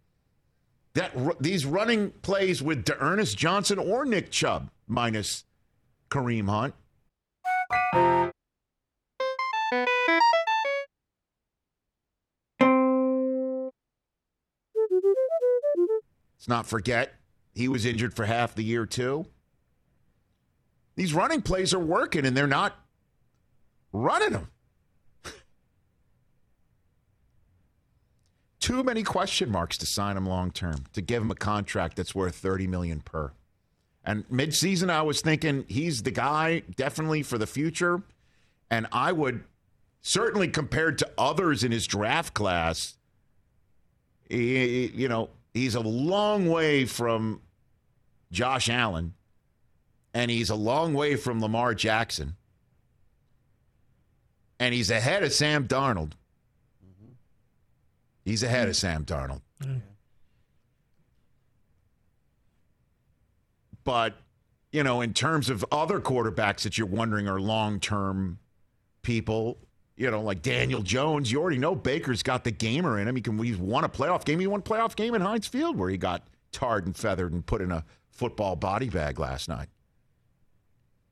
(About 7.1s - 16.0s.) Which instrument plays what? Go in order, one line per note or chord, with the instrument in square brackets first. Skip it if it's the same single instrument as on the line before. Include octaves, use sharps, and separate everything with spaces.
[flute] F#5
[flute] F#5 [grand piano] D6 B6 D#7
[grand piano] F2 C3 F3 [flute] A#5
[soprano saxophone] C5
C6
A5
B3
B4
E4
A#5
E5
A5
C#5
[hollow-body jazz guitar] C4
[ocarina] A4
F#4
G4
C5
E5
B4
D5
F4
A4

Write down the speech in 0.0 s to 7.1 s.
That These running plays with Ernest Johnson or Nick Chubb, minus Kareem Hunt.